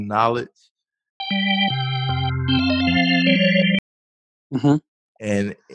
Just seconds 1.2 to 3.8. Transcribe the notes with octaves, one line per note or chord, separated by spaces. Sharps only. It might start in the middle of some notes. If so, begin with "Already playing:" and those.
Already playing: G5
G3
C3
F2
C4 G5
F5
D#5
F5
F3
G3 C#5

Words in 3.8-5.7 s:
Mm-hmm. And